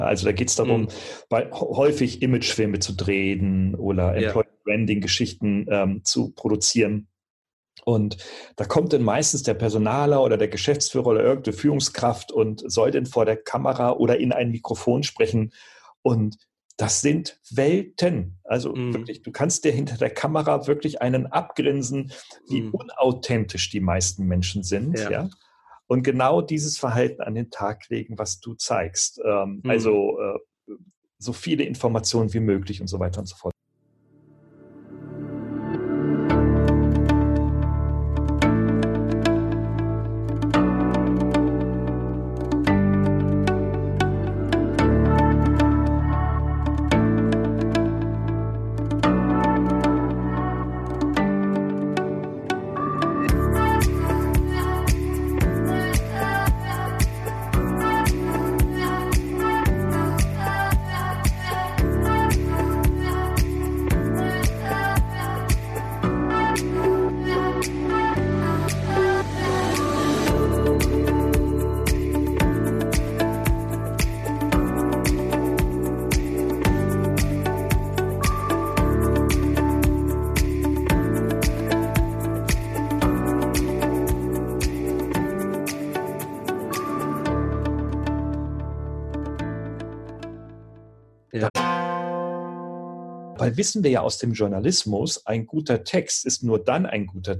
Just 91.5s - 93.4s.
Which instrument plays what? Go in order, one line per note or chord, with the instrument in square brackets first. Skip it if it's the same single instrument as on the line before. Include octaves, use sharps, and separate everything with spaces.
[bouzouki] F3 G#3 B3 C5